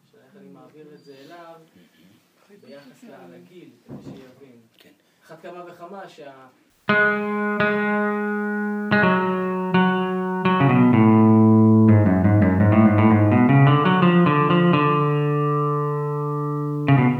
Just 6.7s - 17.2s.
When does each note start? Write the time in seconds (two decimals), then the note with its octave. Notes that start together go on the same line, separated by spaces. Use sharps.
6.89 G#3
7.60 G#3
8.92 G#3
9.03 F#3
9.74 F#3
10.45 F#3
10.60 C#3
10.69 B2
10.93 A2
11.89 G#2
12.06 F#2
12.24 G#2
12.42 F#2
12.60 G#2
12.72 A2
12.85 G#2
12.98 A2
13.11 G#2
13.32 B2
13.49 C#3
13.67 D3
13.85 F#3
14.02 F3
14.26 D3
14.50 F3
14.73 D3
16.88 C#3
16.98 B2